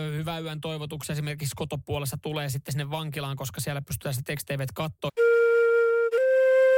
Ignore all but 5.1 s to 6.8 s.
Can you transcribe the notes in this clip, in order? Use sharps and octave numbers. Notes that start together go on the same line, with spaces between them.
A#4
A#4
C5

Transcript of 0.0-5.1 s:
hyvää yön toivotuksia. Esimerkiksi kotopuolessa tulee sitten sinne vankilaan, koska siellä pystytään sitten teksteivet katsoa.